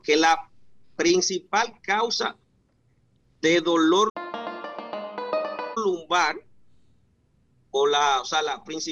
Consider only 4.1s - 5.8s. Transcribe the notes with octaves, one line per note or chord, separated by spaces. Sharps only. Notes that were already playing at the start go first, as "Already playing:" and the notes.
F4
A#3
F4
D5
A#3
G#3
B4
D#5
D5
B4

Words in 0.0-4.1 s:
que la principal causa de dolor